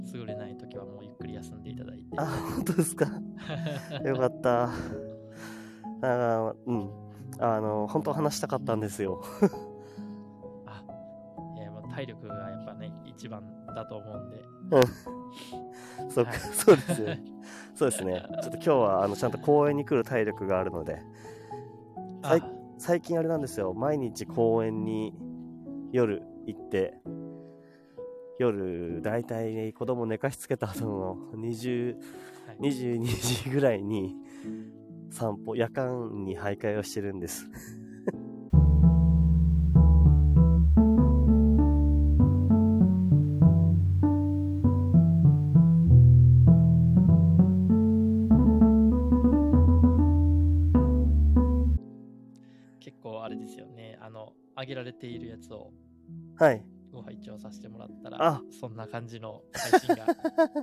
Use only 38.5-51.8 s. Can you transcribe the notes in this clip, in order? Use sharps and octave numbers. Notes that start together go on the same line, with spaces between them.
D2 D3 E3
E3
D2 D3 E3
D3
E3
A3
D2 D3 B3
A3
D4
F#2 D3 B3
A3
F#3
D3
F#2 D3 E3
D4
F#2 D3 B3
E3
D3
E3
E2 B2
E3
F#3
F#2 D3 E3
F#3
A3
D2 D3 A3 B3
A3
A3
B3
B3
B3
D4
E2 D3 B3
B3
B3
D4
D2 D3 B3
B3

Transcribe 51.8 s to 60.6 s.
結構あれですよね。あの、あげられているやつを。はい。ご拝聴させてもらったら、あそんな感じの配信が。